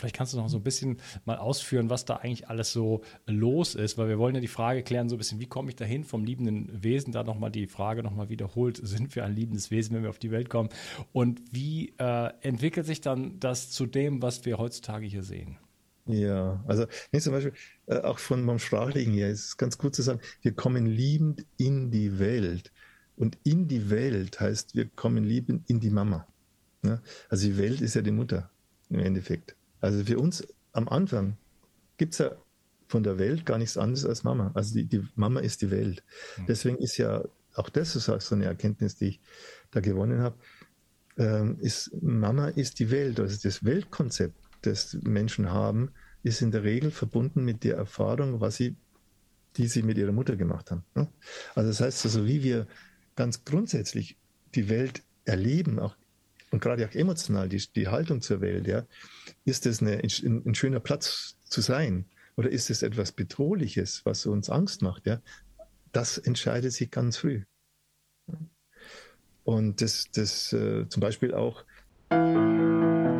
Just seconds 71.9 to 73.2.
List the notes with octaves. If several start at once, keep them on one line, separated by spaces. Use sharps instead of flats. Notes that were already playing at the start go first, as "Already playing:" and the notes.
E3 F5
A2
E3
E3
B2